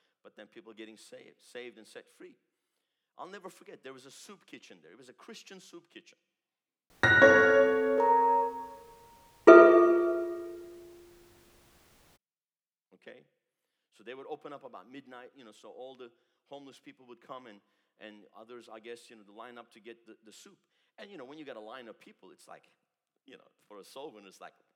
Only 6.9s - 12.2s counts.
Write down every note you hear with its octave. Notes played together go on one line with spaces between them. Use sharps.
F6 F#6 A#6
C4 A4 C#5
A#4 A#5
F4 G#4 A4 B4 E5